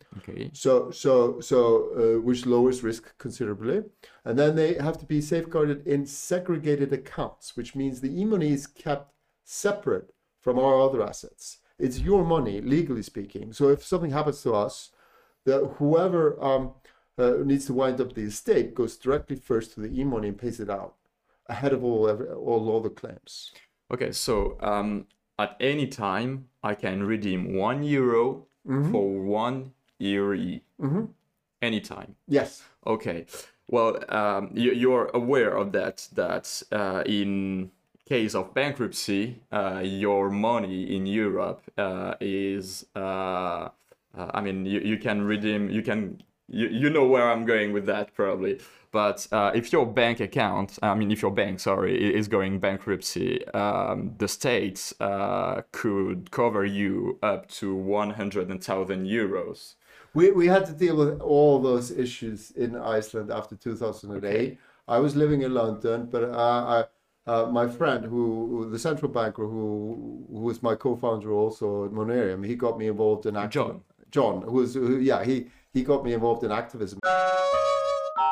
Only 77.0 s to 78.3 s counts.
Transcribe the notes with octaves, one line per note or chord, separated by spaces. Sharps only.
C#5 F#5 E6 F#6
D#5 D#6
G5 A#5 E6